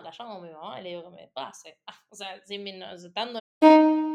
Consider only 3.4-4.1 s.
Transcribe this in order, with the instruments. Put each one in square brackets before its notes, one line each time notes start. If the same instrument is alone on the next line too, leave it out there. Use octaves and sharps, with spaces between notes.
[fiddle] D#4